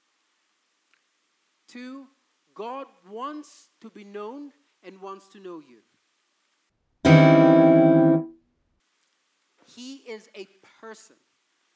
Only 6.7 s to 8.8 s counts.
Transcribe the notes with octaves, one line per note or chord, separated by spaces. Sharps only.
D#3 E3 G3 C4 C#4 E4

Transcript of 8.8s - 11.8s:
He is a person.